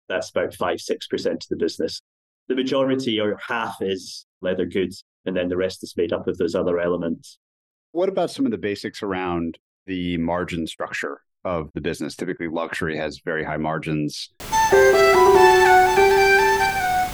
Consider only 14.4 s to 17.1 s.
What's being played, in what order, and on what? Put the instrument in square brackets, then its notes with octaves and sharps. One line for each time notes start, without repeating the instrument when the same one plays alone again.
[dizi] A5
[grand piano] G4 [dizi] C5
[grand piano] G4 [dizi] E5
[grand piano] F#4 [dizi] B5
[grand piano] G4
[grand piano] F#4 [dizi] A5
[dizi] F#5
A5
[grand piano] G4 [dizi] G5
[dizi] A5
G5
A5
G5
G5
F#5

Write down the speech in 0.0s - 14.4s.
That's about five, 6% of the business. The majority or half is leather goods and then the rest is made up of those other elements. What about some of the basics around the margin structure of the business? Typically, luxury has very high margins.